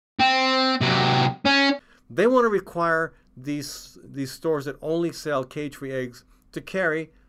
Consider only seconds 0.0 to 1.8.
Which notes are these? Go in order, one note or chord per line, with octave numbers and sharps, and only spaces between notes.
C4
C3 F#3
C#4